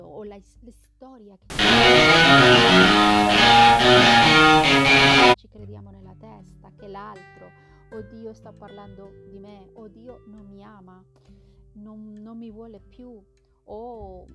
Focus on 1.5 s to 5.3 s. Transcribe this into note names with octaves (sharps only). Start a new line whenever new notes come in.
G#2
A#2
B2
D#3
E3
C#3
B2
A#2
F#2
G#2
G#2
A#2
B2
G#2
A#2
D#3
C#3
C#3
C#3
C#3
B2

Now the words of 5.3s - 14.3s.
ci crediamo nella testa, che l'altro, o Dio sta parlando di me, o Dio non mi ama, non, non mi vuole più, o